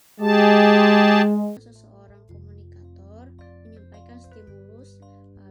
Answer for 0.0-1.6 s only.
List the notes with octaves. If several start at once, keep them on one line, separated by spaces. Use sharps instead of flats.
G#3 G4 G#4 A5